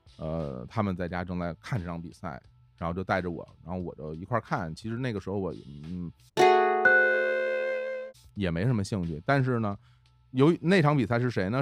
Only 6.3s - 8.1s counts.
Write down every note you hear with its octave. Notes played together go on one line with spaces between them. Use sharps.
A3 F#4 G#4
C5 F#6